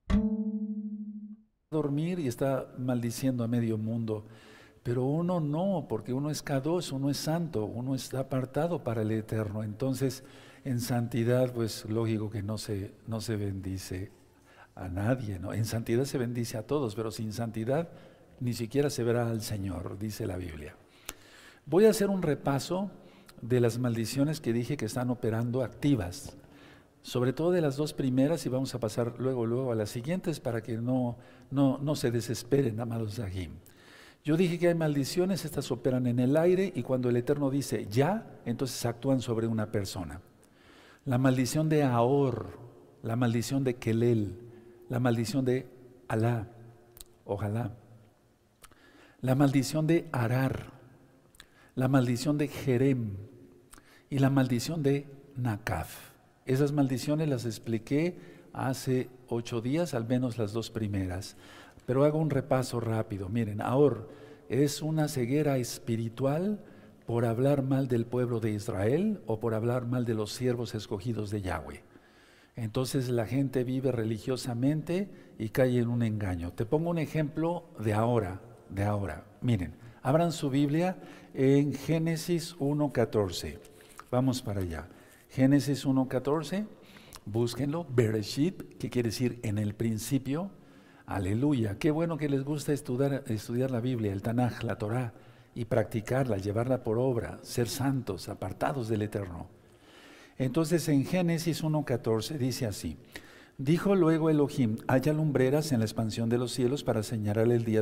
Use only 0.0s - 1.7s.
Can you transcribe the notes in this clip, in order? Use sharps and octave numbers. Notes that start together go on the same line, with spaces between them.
G#3 A3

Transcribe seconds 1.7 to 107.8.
dormir y está maldiciendo a medio mundo. Pero uno no, porque uno es K2, uno es santo, uno está apartado para el eterno. Entonces, en santidad, pues lógico que no se, no se bendice a nadie. ¿no? En santidad se bendice a todos, pero sin santidad ni siquiera se verá al Señor, dice la Biblia. Voy a hacer un repaso de las maldiciones que dije que están operando activas, sobre todo de las dos primeras y vamos a pasar luego, luego a las siguientes para que no, no, no se desesperen, amados Zahim. Yo dije que hay maldiciones, estas operan en el aire y cuando el Eterno dice ya, entonces actúan sobre una persona. La maldición de Ahor, la maldición de Kelel, la maldición de Alá, ojalá, la maldición de Arar, la maldición de Jerem y la maldición de Nakaf. Esas maldiciones las expliqué hace ocho días, al menos las dos primeras. Pero hago un repaso rápido. Miren, ahora es una ceguera espiritual por hablar mal del pueblo de Israel o por hablar mal de los siervos escogidos de Yahweh. Entonces la gente vive religiosamente y cae en un engaño. Te pongo un ejemplo de ahora, de ahora. Miren, Abran su Biblia en Génesis 1.14. Vamos para allá. Génesis 1.14, búsquenlo. Bereshit, que quiere decir en el principio. Aleluya. Qué bueno que les gusta estudiar, estudiar la Biblia, el Tanaj, la Torah, y practicarla, llevarla por obra, ser santos, apartados del Eterno. Entonces en Génesis 1.14 dice así. Dijo luego Elohim, haya lumbreras en la expansión de los cielos para señalar el día